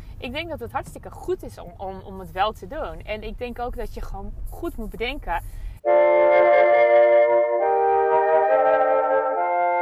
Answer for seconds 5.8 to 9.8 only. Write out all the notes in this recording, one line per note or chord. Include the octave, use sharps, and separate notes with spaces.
F4 A4 C5 D5 F5
F4 A#4
D#4 G4 A#4 D#5 G5
D4 A4 C5
F4 C5 F5 A5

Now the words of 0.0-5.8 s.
Ik denk dat het hartstikke goed is om, om, om het wel te doen. En ik denk ook dat je gewoon goed moet bedenken,